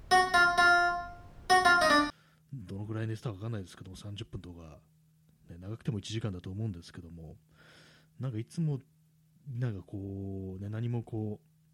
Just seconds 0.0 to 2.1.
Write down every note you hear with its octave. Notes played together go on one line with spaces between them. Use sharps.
F#4
F4
F4
F#4
F4
D#4
D4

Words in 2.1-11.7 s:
どのくらい寝てたか分かんないですけども、30分とか、ね、長くても1時間だと思うんですけども、なんかいつも、なんかこう、ね、何もこ